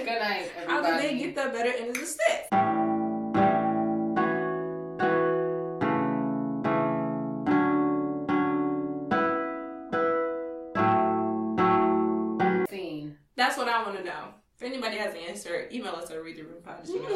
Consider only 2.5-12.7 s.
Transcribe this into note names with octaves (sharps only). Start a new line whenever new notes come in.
A2 E3 G3 C#4
A2 E3 G3 C#4
E3 B3 F#4 C#5
E3 B3 F#4 C#5
C#3 E3 A3
C#3 E3 A3
D3 F#3 C#4
D3 F#3 C#4
B3 E4 B4
B3 E4 B4
A2 F#3 A3 E4
A2 F#3 A3 E4
F#3 C#4 G4 B4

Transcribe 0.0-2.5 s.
good night, how did they get the better end of the stick?